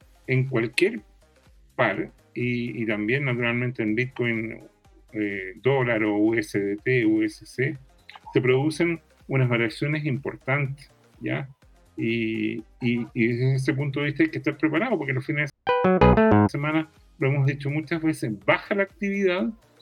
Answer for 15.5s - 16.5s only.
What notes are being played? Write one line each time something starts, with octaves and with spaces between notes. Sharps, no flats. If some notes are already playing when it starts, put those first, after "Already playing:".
B4 G5
F#3
B1 G#4 B4
A3
G#2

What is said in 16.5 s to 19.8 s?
semana, lo hemos dicho muchas veces, baja la actividad